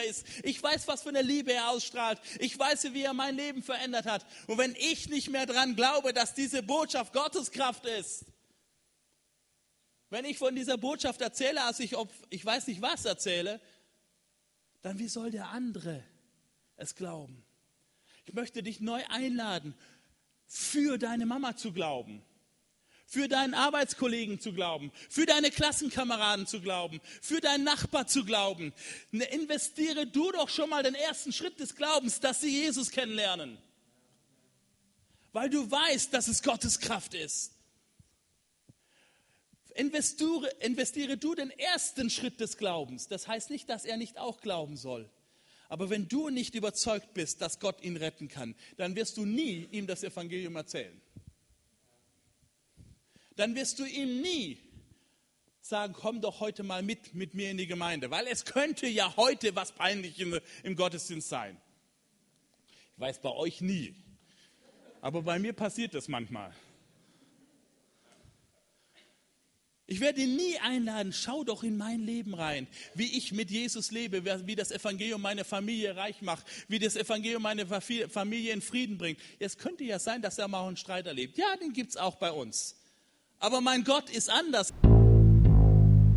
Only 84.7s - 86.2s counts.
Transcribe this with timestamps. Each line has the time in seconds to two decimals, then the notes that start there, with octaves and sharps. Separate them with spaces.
84.84 A1
85.45 G#1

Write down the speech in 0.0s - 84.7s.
ist, ich weiß, was für eine Liebe er ausstrahlt, ich weiß, wie er mein Leben verändert hat. Und wenn ich nicht mehr dran glaube, dass diese Botschaft Gottes Kraft ist, wenn ich von dieser Botschaft erzähle, als ich, ob, ich weiß nicht was erzähle, dann wie soll der andere es glauben? Ich möchte dich neu einladen, für deine Mama zu glauben für deinen Arbeitskollegen zu glauben, für deine Klassenkameraden zu glauben, für deinen Nachbar zu glauben. Ne, investiere du doch schon mal den ersten Schritt des Glaubens, dass sie Jesus kennenlernen. Weil du weißt, dass es Gottes Kraft ist. Investiere, investiere du den ersten Schritt des Glaubens. Das heißt nicht, dass er nicht auch glauben soll. Aber wenn du nicht überzeugt bist, dass Gott ihn retten kann, dann wirst du nie ihm das Evangelium erzählen dann wirst du ihm nie sagen, komm doch heute mal mit, mit mir in die Gemeinde, weil es könnte ja heute was Peinliches im Gottesdienst sein. Ich weiß bei euch nie, aber bei mir passiert das manchmal. Ich werde ihn nie einladen, schau doch in mein Leben rein, wie ich mit Jesus lebe, wie das Evangelium meine Familie reich macht, wie das Evangelium meine Familie in Frieden bringt. Es könnte ja sein, dass er mal einen Streit erlebt. Ja, den gibt's auch bei uns. Aber mein Gott ist anders,